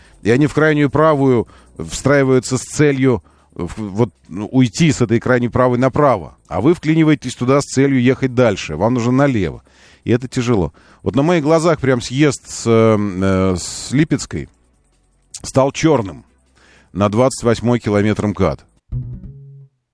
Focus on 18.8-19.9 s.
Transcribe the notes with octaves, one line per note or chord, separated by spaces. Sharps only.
B2
B2
F#3
C#3